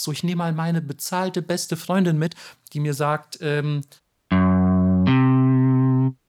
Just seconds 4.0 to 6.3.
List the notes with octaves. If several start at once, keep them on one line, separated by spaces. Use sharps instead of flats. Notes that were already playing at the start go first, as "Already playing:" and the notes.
F#2
C3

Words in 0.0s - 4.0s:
So, ich nehme mal meine bezahlte beste Freundin mit, die mir sagt, ähm,